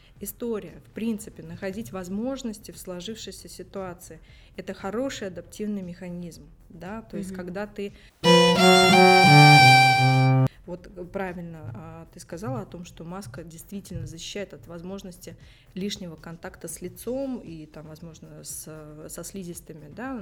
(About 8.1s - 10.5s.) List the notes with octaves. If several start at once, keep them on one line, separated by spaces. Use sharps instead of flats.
F3 B4
F#3 F5
F#3 G5
D3
C3
C3